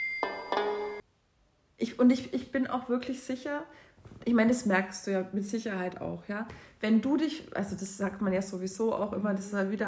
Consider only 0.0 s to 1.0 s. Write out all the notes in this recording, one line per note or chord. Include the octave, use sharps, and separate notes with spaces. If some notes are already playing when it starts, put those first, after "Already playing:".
Already playing: C7
G3
G3
G#3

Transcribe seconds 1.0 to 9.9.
ich, und ich, ich bin auch wirklich sicher, ich meine, das merkst du ja mit Sicherheit auch, ja. Wenn du dich, also das sagt man ja sowieso auch immer, das ist halt wieder